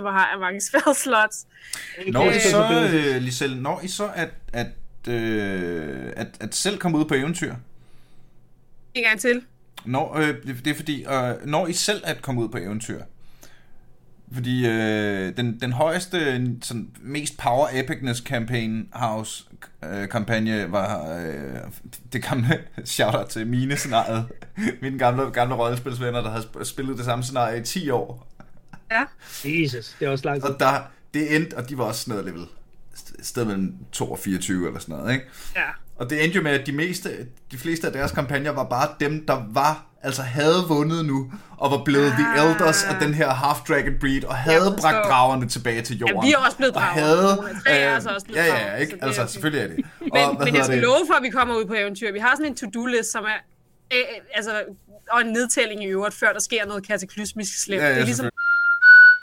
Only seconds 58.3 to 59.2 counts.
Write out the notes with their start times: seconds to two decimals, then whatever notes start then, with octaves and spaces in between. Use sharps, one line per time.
58.38 F6
58.82 F#6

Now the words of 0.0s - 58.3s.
hvor har jeg mange spell slots. når I så, øh, Lisel, når I så at, at, øh, at, at selv komme ud på eventyr, En gang til. Når, øh, det, det er fordi, øh, når I selv at komme ud på eventyr, fordi øh, den, den højeste, sådan, mest power epicness campaign house øh, kampagne var øh, det gamle shout til mine scenariet. Mine gamle, gamle rollespilsvenner, der havde sp- spillet det samme scenarie i 10 år. Ja. Jesus, det er også lang tid. Og der, det endte, og de var også sådan noget level, sted mellem 2 og 24 eller sådan noget, ikke? Ja. Og det endte jo med, at de, meste, de fleste af deres kampagner var bare dem, der var, altså havde vundet nu, og var blevet ah. the elders af den her half-dragon breed, og havde forstår. bragt dragerne tilbage til jorden. Ja, vi er også blevet og drager. havde, Nogle af tre er altså også blevet ja, ja, ja, ikke? Altså, selvfølgelig er det. Og, Men, hvad men jeg skal det? love for, at vi kommer ud på eventyr. Vi har sådan en to-do-list, som er øh, altså, og en nedtælling i øvrigt, før der sker noget kataklysmisk slemt. Ja, ja, det er ligesom